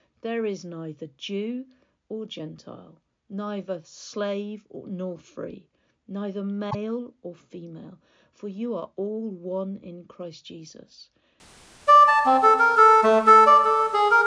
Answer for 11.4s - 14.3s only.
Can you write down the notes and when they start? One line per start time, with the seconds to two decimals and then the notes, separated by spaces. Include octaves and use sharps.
11.88 D5
12.08 A5
12.26 C4
12.43 A4
12.59 A#4
12.77 A4
13.04 A3
13.27 A4
13.47 D5
13.65 A4
13.93 G#4
14.11 A#4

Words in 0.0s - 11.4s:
There is neither Jew or Gentile, neither slave nor free, neither male or female, for you are all one in Christ Jesus.